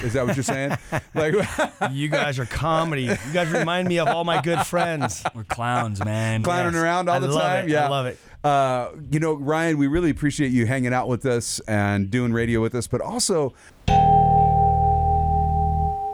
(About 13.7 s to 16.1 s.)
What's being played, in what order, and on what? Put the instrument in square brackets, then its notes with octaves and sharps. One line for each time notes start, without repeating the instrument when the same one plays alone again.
[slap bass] D#1 [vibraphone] G#4 G5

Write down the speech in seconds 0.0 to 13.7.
Is that what you're saying? like, You guys are comedy. You guys remind me of all my good friends. We're clowns, man. clowning Yes. around all I the time. it. Yeah, I love it. Uh, you know, Ryan, we really appreciate you hanging out with us and doing radio with us. But also,